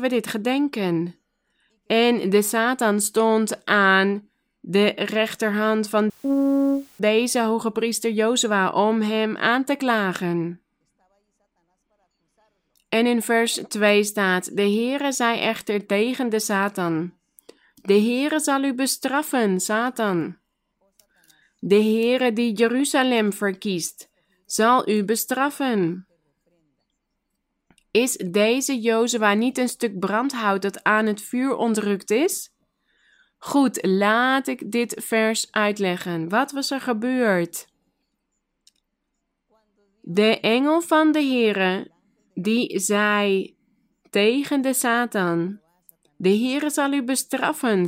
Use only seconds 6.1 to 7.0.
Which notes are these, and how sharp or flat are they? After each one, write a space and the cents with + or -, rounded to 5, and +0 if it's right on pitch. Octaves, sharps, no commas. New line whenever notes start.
C#4 -10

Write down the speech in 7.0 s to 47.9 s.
deze hoge priester Jozua om hem aan te klagen. En in vers 2 staat: De Heere zei echter tegen de Satan: De Heere zal u bestraffen, Satan. De Heere die Jeruzalem verkiest, zal u bestraffen. Is deze Jozua niet een stuk brandhout dat aan het vuur ontrukt is? Goed, laat ik dit vers uitleggen. Wat was er gebeurd? De engel van de Heere, die zei tegen de Satan: De Heere zal u bestraffen,